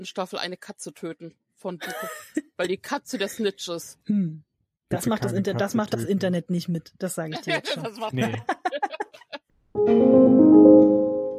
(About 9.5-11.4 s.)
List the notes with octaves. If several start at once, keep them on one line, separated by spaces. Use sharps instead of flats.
G#4
A#3
C4
C4
C4
D#4
G#4
C5